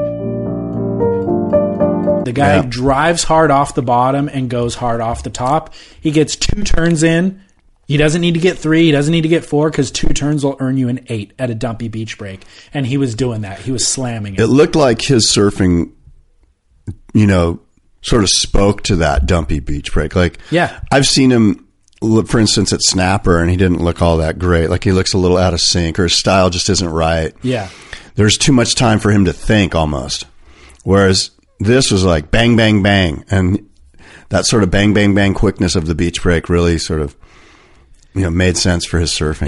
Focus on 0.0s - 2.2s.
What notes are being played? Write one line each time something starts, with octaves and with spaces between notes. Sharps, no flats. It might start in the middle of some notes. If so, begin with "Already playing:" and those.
Already playing: A#1 D5
A#2 G3
A#1
A#2 G3
G2 A#4
F3 A3 D4 F4 G4
G2 D5
F3 A3 D4 G4 D5
D5